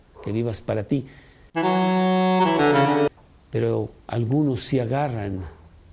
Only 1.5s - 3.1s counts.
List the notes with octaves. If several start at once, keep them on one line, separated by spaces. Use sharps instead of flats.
E3
F#3
F#3
E3
D3
C#3
D3